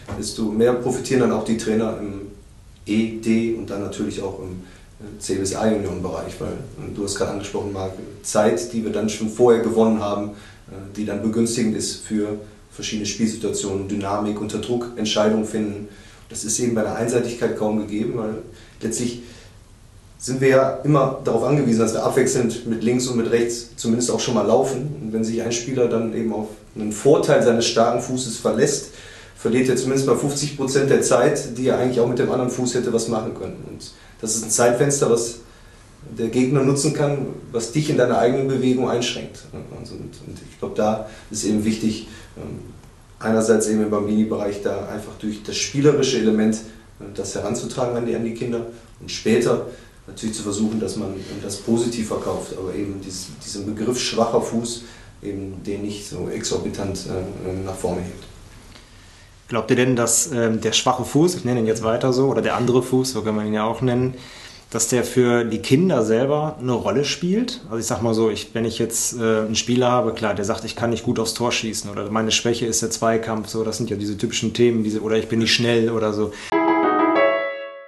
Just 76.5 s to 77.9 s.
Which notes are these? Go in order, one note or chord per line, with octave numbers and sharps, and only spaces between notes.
E4 G#4
E4 G#4
D#4 F#4
E4 G#4
C#5 E5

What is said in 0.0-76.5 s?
desto mehr profitieren dann auch die Trainer im E, D und dann natürlich auch im C bis A Juniorenbereich, weil du hast gerade angesprochen, Marc, Zeit, die wir dann schon vorher gewonnen haben, äh, die dann begünstigend ist für verschiedene Spielsituationen, Dynamik, unter Druck, Entscheidungen finden. Das ist eben bei der Einseitigkeit kaum gegeben, weil letztlich sind wir ja immer darauf angewiesen, dass wir abwechselnd mit links und mit rechts zumindest auch schon mal laufen. Und wenn sich ein Spieler dann eben auf einen Vorteil seines starken Fußes verlässt, verliert er zumindest mal 50 Prozent der Zeit, die er eigentlich auch mit dem anderen Fuß hätte was machen können. Und das ist ein Zeitfenster, was der Gegner nutzen kann, was dich in deiner eigenen Bewegung einschränkt. Und, ich glaube, da ist eben wichtig, ähm, einerseits eben im Bambini-Bereich da einfach durch das spielerische Element äh, das heranzutragen an die, an die Kinder und später natürlich zu versuchen, dass man das positiv verkauft, aber eben diesen Begriff schwacher Fuß eben den nicht so exorbitant äh, nach vorne hebt. Glaubt ihr denn, dass ähm, der schwache Fuß, ich nenne ihn jetzt weiter so, oder der andere Fuß, so kann man ihn ja auch nennen, dass der für die Kinder selber eine Rolle spielt. Also ich sag mal so, ich, wenn ich jetzt äh, einen Spieler habe, klar, der sagt, ich kann nicht gut aufs Tor schießen oder meine Schwäche ist der Zweikampf, so, das sind ja diese typischen Themen, diese, oder ich bin nicht schnell oder so.